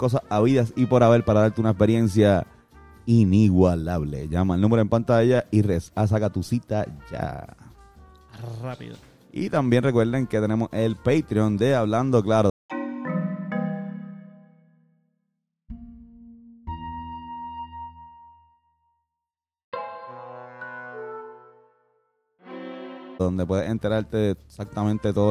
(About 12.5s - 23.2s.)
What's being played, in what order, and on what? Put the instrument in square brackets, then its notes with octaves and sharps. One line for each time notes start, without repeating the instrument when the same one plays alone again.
[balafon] B3 D4 E4 C#5 G5 A#5
E3 F#3 G3
E3 G3 A#3 B4
[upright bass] A#3
[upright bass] E2 [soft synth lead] A#5
[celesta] B4 E5 G#5 [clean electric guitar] C5
[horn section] B2
[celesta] F#6
[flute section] A4
[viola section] F#3 C4 E4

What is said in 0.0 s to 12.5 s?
cosas habidas y por haber para darte una experiencia inigualable. Llama al número en pantalla y res, saca tu cita ya. Rápido. Y también recuerden que tenemos el Patreon de Hablando Claro,